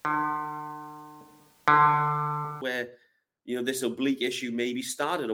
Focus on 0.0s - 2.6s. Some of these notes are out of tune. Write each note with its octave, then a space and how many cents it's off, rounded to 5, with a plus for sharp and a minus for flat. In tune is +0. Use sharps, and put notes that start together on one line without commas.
D3 +45
D3 +20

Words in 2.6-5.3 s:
where you know this oblique issue maybe started, or